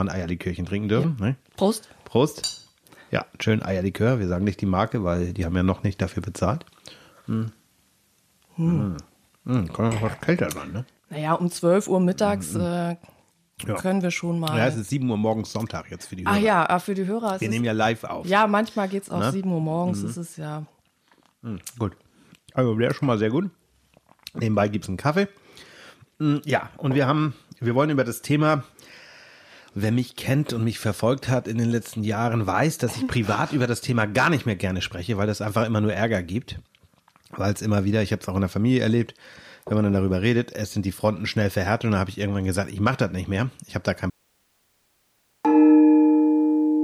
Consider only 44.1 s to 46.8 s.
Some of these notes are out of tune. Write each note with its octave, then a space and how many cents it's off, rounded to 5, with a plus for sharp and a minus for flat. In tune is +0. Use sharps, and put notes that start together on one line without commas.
D#4 -30 A#4 +0 A5 -40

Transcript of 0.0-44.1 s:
ein Eierlikörchen trinken dürfen. Ne? Prost. Prost. Ja, schön Eierlikör. Wir sagen nicht die Marke, weil die haben ja noch nicht dafür bezahlt. Hm. Hm. Kann ja was kälter sein, ne? Naja, um 12 Uhr mittags äh, Ja. können wir schon mal. Ja, es ist 7 Uhr morgens Sonntag jetzt für die Ach Hörer. ja, ah, für die Hörer Wir es, nehmen ja live auf. ja, manchmal geht's auch Ne? 7 Uhr morgens, ist es ja. Gut. Also ist schon mal sehr gut. Nebenbei gibt's einen Kaffee. Mm, Ja, und wir haben, wir wollen über das Thema Wer mich kennt und mich verfolgt hat in den letzten Jahren, weiß, dass ich privat über das Thema gar nicht mehr gerne spreche, weil das einfach immer nur Ärger gibt. Weil es immer wieder, ich habe es auch in der Familie erlebt, wenn man dann darüber redet, es sind die Fronten schnell verhärtet und dann habe ich irgendwann gesagt, ich mache das nicht mehr. Ich habe da keinen